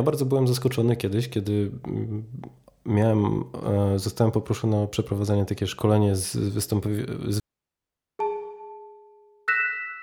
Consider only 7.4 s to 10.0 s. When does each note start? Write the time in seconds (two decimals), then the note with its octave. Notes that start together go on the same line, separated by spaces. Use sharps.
8.19 G#4 A5
9.48 E6 F#6 A#6 B6 E7